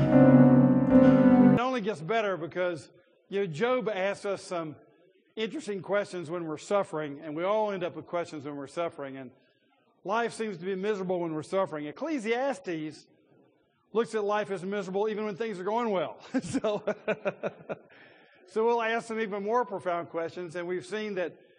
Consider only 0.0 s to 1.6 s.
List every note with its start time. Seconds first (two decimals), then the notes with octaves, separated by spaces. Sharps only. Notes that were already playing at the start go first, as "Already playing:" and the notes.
Already playing: C#3 F#3 B3 C#4 D#4
0.12 C4 D4
0.90 D3 G3 B3 C4 D4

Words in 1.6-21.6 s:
only gets better because you know Job asked us some interesting questions when we're suffering, and we all end up with questions when we're suffering. And life seems to be miserable when we're suffering. Ecclesiastes looks at life as miserable even when things are going well. so, so we'll ask some even more profound questions. And we've seen that